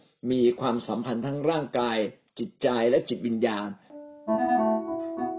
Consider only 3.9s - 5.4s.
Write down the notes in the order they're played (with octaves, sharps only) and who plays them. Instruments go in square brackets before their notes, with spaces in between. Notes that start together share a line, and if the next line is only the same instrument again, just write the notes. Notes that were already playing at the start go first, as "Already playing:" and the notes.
Already playing: [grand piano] D4
[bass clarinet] A3 [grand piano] E4
[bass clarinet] B3
[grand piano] E4
[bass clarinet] B3
[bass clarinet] A3 [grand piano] F#4
[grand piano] E4
[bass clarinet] B3 [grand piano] F#4